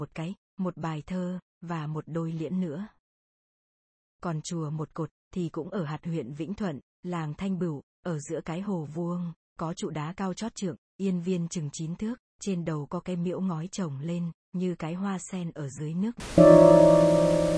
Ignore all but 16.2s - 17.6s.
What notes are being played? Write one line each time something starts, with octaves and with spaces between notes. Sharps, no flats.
E3 F3 D#4 C#5 D5 E5